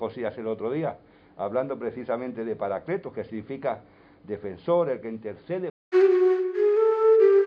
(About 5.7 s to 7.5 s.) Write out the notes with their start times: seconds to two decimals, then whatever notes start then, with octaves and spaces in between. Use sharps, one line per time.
5.93 F#4
6.01 G4
6.10 F#4
6.56 G#4
6.77 A4
7.20 G4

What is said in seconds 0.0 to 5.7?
Josías el otro día, hablando precisamente de Paracletos, que significa defensor, el que intercede